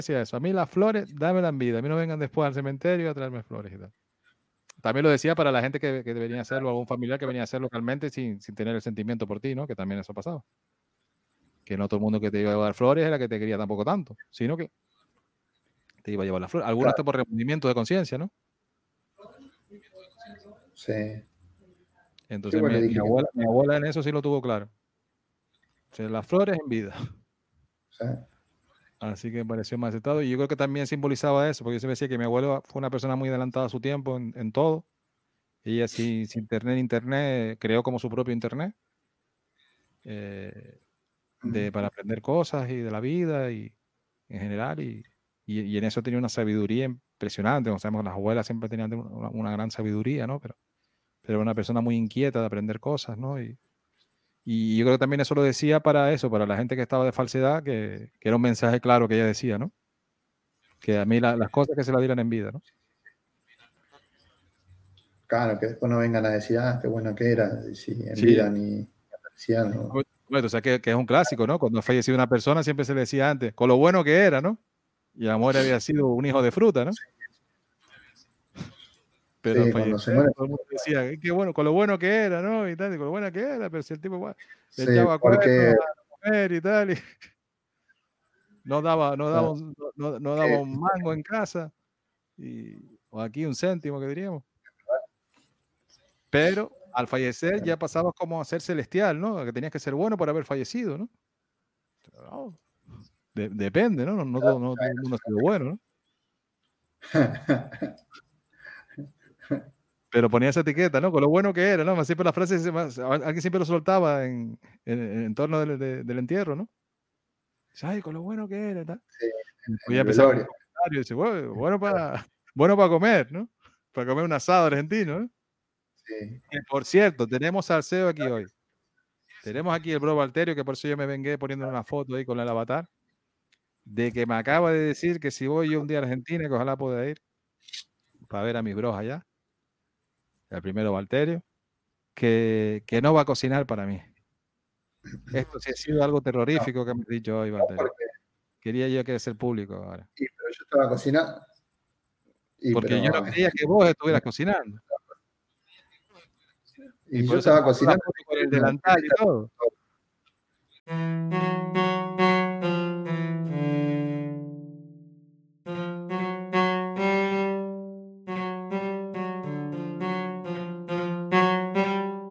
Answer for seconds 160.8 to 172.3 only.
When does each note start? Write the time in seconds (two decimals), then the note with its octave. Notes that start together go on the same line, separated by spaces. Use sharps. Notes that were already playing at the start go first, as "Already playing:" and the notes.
160.88 E3
161.32 F#3
161.75 F#3
162.19 F#3
162.62 F3
163.06 E3
163.49 D3
165.66 F3
166.10 F#3
166.53 F#3
166.97 G3
168.27 F#3
168.71 G3
169.14 F#3
169.44 D3
169.73 F3
170.01 F#3
170.45 F3
170.89 F3
171.32 F#3
171.75 G3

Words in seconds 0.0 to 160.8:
decía eso. A mí las flores, dámelas en vida. A mí no vengan después al cementerio a traerme flores y tal. También lo decía para la gente que, que venía a hacerlo, algún familiar que venía a hacerlo localmente sin, sin tener el sentimiento por ti, ¿no? Que también eso pasaba. Que no todo el mundo que te iba a llevar flores era que te quería tampoco tanto, sino que te iba a llevar las flores. Algunos hasta por remordimiento de conciencia, ¿no? Sí. Entonces mi, abuela, mi abuela en eso sí lo tuvo claro. Sea, las flores en vida. sí. Así que me pareció más aceptado. Y yo creo que también simbolizaba eso, porque yo siempre decía que mi abuelo fue una persona muy adelantada a su tiempo en, en todo. Ella sin, sin internet, internet, creó como su propio internet. eh, de, para aprender cosas y de la vida y en general. Y, y, y en eso tenía una sabiduría impresionante. Como sabemos, las abuelas siempre tenían una, una gran sabiduría, ¿no? Pero, pero era una persona muy inquieta de aprender cosas, ¿no? Y, y yo creo que también eso lo decía para eso, para la gente que estaba de falsedad, que, que era un mensaje claro que ella decía, ¿no? Que a mí la- las cosas que se la dieran en vida, ¿no? claro, que después no vengan a decir, ah, qué bueno que era, si en Sí. vida ni aparecían, ¿no? Bueno, o sea que, que es un clásico, ¿no? Cuando ha fallecido una persona siempre se le decía antes, con lo bueno que era, ¿no? Y amor había sido un hijo de fruta, ¿no? Pero Sí, al cuando se muere- todo el mundo decía, "Eh, qué bueno, con lo bueno que era, ¿no? Y tal, y con lo bueno que era, pero si el tipo igual, le Sí, echaba porque- de comer y tal, y no daba, no daba, un, no, no daba un mango en casa, y, o aquí un céntimo que diríamos. Pero al fallecer ya pasabas como a ser celestial, ¿no? Que tenías que ser bueno por haber fallecido, ¿no? No, de- depende, ¿no? No, no todo, no todo el mundo ha sido bueno, ¿no? Pero ponía esa etiqueta, ¿no? Con lo bueno que era, ¿no? Siempre la frase, se- más- alguien siempre lo soltaba en, en, en torno del, de- del entierro, ¿no? Ay, con lo bueno que era, tal. Sí, Y voy a empezar comentarios, dice, bueno, bueno para, bueno para comer, ¿no? Para comer un asado argentino, ¿no? Sí. Y por cierto, tenemos al CEO aquí hoy. Tenemos aquí el bro Valterio, que por eso yo me vengué poniendo una foto ahí con el avatar, de que me acaba de decir que si voy yo un día a Argentina, que ojalá pueda ir, para ver a mis bros allá, el primero Valterio, que, que no va a cocinar para mí. Esto sí ha sido algo terrorífico que me has dicho hoy, Valterio. Quería yo que ser público ahora. y, pero yo estaba cocinando. Y, Porque pero- yo no quería que vos estuvieras cocinando. y yo estaba cocinando. con el delantal y todo.